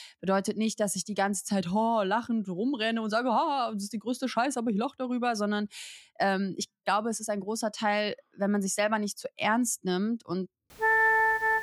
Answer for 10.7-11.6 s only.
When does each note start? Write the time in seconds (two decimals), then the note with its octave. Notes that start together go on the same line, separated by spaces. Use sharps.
10.80 A4
11.40 A4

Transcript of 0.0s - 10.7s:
bedeutet nicht, dass ich die ganze Zeit oh, lachend rumrenne und sage, oh, das ist die größte Scheiße, aber ich lache darüber, sondern ähm, ich glaube, es ist ein großer Teil, wenn man sich selber nicht zu ernst nimmt und